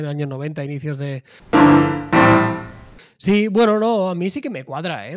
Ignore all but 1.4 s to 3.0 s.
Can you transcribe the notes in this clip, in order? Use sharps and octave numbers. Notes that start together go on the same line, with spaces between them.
G2 D3 F3 A#3 E4
A#1 A2 G3 C4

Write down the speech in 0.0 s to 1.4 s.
en años 90, inicios de...